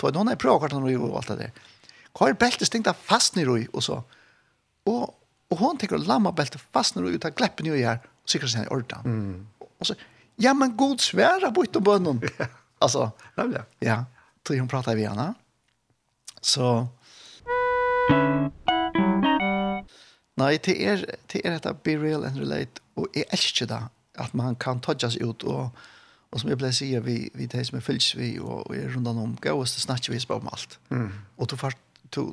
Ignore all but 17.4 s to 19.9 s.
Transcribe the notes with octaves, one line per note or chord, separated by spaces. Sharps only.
B4
D3 C#4 E5
E4 F#5
F#3 G3 E4
C#4 D#4 D#5 A#5
G3 F#5